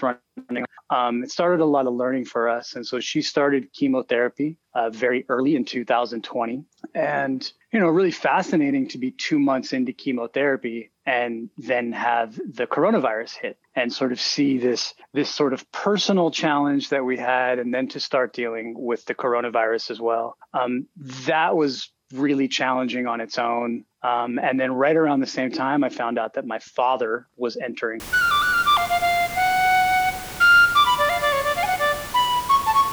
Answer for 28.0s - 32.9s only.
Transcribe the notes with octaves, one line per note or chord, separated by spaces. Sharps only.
F#6
F6
D6
F#6
F6
D6
F5
F5
F5
F#5
F6
D6
B5
D5
F5
D5
C#5
D5
F5
G#5
F#5
D5
B5
C#6
A5
C#6